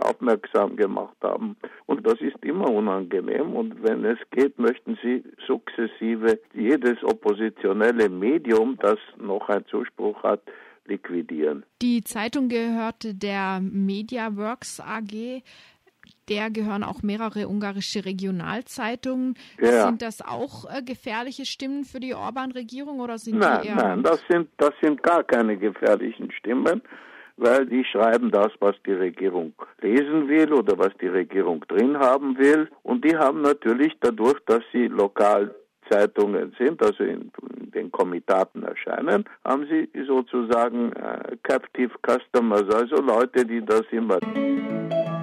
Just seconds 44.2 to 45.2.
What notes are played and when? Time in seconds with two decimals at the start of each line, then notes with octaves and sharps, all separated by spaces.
44.22 A3
44.35 C#4
44.57 A3
44.70 E3
44.91 E5
45.06 E3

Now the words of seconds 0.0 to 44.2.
aufmerksam gemacht haben. Und das ist immer unangenehm. Und wenn es geht, möchten sie sukzessive jedes oppositionelle Medium, das noch einen Zuspruch hat, liquidieren. Die Zeitung gehörte der MediaWorks AG. Der gehören auch mehrere ungarische Regionalzeitungen. Ja. Sind das auch äh, gefährliche Stimmen für die Orban-Regierung oder sind nein, die eher? Nein, das sind, das sind gar keine gefährlichen Stimmen, weil die schreiben das, was die Regierung lesen will oder was die Regierung drin haben will. Und die haben natürlich dadurch, dass sie lokal Zeitungen sind, also in, in den Komitaten erscheinen, haben sie sozusagen äh, Captive Customers, also Leute, die das immer